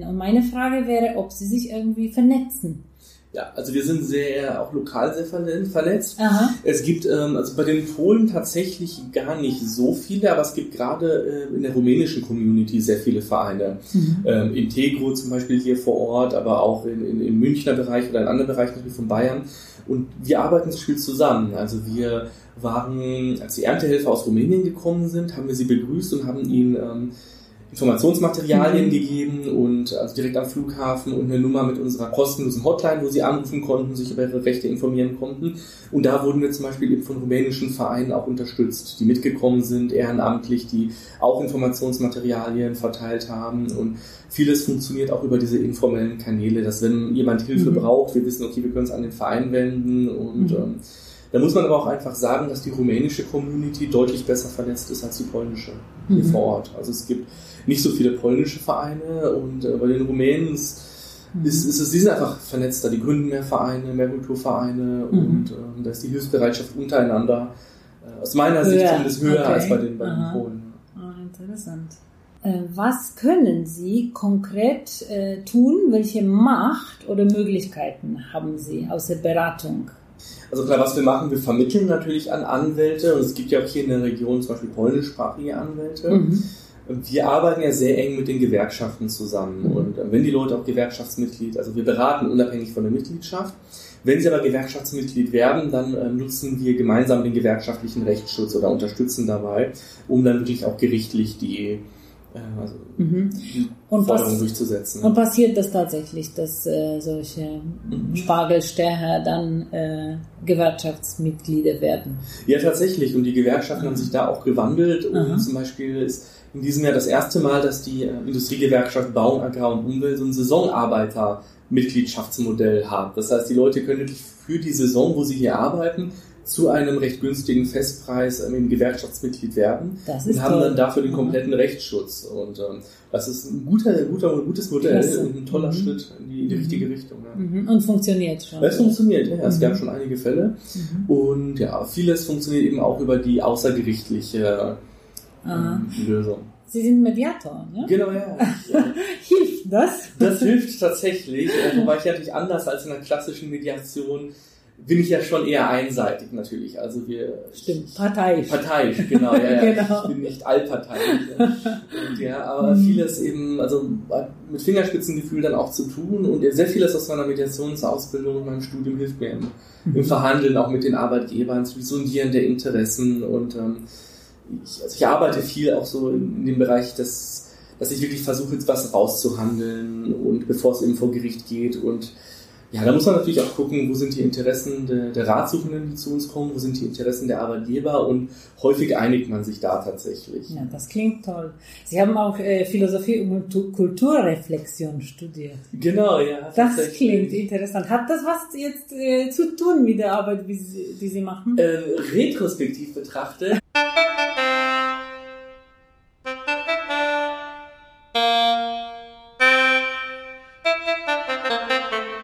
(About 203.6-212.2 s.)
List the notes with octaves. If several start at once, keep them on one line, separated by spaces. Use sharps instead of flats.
D4
E4
D4
C4
C4
D4
E4
D4
A#3
C4
E4
E4
D4
C4
C4
A#3
C4
A3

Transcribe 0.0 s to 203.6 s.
Und meine Frage wäre, ob sie sich irgendwie vernetzen. Ja, also wir sind sehr auch lokal sehr vernetzt. Aha. Es gibt ähm, also bei den Polen tatsächlich gar nicht so viele, aber es gibt gerade äh, in der rumänischen Community sehr viele Vereine. Mhm. Ähm, Integro zum Beispiel hier vor Ort, aber auch in, in, im Münchner Bereich oder in anderen Bereichen von Bayern. Und wir arbeiten zum Beispiel zusammen. Also wir waren, als die Erntehelfer aus Rumänien gekommen sind, haben wir sie begrüßt und haben ihnen ähm, Informationsmaterialien mhm. gegeben und also direkt am Flughafen und eine Nummer mit unserer kostenlosen Hotline, wo sie anrufen konnten, sich über ihre Rechte informieren konnten. Und da wurden wir zum Beispiel eben von rumänischen Vereinen auch unterstützt, die mitgekommen sind, ehrenamtlich, die auch Informationsmaterialien verteilt haben. Und vieles funktioniert auch über diese informellen Kanäle, dass wenn jemand Hilfe mhm. braucht, wir wissen, okay, wir können es an den Verein wenden und mhm. ähm, da muss man aber auch einfach sagen, dass die rumänische Community deutlich besser vernetzt ist als die polnische hier mhm. vor Ort. Also es gibt nicht so viele polnische Vereine und äh, bei den Rumänen ist, mhm. ist, ist es, die sind einfach vernetzter, die gründen mehr Vereine, mehr Kulturvereine mhm. und äh, da ist die Hilfsbereitschaft untereinander äh, aus meiner Sicht zumindest höher okay. als bei den, bei den Polen. Ah, interessant. Äh, was können Sie konkret äh, tun? Welche Macht oder Möglichkeiten haben Sie aus der Beratung? Also klar, was wir machen, wir vermitteln natürlich an Anwälte und es gibt ja auch hier in der Region zum Beispiel polnischsprachige Anwälte. Mhm. Wir arbeiten ja sehr eng mit den Gewerkschaften zusammen und äh, wenn die Leute auch Gewerkschaftsmitglied, also wir beraten unabhängig von der Mitgliedschaft. Wenn sie aber Gewerkschaftsmitglied werden, dann äh, nutzen wir gemeinsam den gewerkschaftlichen Rechtsschutz oder unterstützen dabei, um dann wirklich auch gerichtlich die äh, also mhm. und Forderungen durchzusetzen. Und passiert das tatsächlich, dass äh, solche mhm. Spargelsteher dann äh, Gewerkschaftsmitglieder werden? Ja, tatsächlich. Und die Gewerkschaften mhm. haben sich da auch gewandelt. Und Aha. zum Beispiel ist in diesem Jahr das erste Mal, dass die äh, Industriegewerkschaft Bau, Agrar und Umwelt so ein Saisonarbeiter-Mitgliedschaftsmodell hat. Das heißt, die Leute können wirklich für die Saison, wo sie hier arbeiten, zu einem recht günstigen Festpreis ähm, Gewerkschaftsmitglied werden das und haben toll. dann dafür den kompletten mhm. Rechtsschutz. Und ähm, das ist ein guter, guter, gutes Modell Klasse. und ein toller mhm. Schritt in die, in die richtige Richtung. Ja. Mhm. Und funktioniert schon. Es funktioniert, ja. Es gab mhm. schon einige Fälle. Mhm. Und ja, vieles funktioniert eben auch über die außergerichtliche ähm, Lösung. Sie sind Mediator, ne? Genau, ja. hilft das? Das hilft tatsächlich, äh, wobei ich natürlich anders als in einer klassischen Mediation bin ich ja schon eher einseitig natürlich. Also wir stimmt parteiisch. Parteiisch, genau. Ja, ja. genau. Ich bin nicht allparteiisch. und, ja, aber mhm. vieles eben, also mit Fingerspitzengefühl dann auch zu tun und sehr vieles aus meiner Mediationsausbildung und meinem Studium hilft mir im, im mhm. Verhandeln auch mit den Arbeitgebern, zu Sondieren der Interessen und ähm, ich, also ich arbeite viel auch so in, in dem Bereich des dass ich wirklich versuche, jetzt was rauszuhandeln und bevor es eben vor Gericht geht und ja, da muss man natürlich auch gucken, wo sind die Interessen der, der Ratsuchenden, die zu uns kommen, wo sind die Interessen der Arbeitgeber und häufig einigt man sich da tatsächlich. Ja, das klingt toll. Sie haben auch äh, Philosophie und Kulturreflexion studiert. Genau, ja. Das klingt interessant. Hat das was jetzt äh, zu tun mit der Arbeit, die Sie, die Sie machen? Äh, retrospektiv betrachtet.